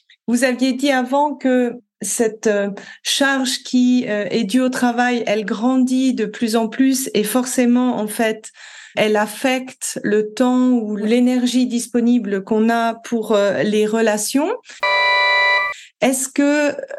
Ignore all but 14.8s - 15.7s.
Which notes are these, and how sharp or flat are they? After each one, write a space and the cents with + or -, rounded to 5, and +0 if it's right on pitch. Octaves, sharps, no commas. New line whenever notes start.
D5 +0 B5 +0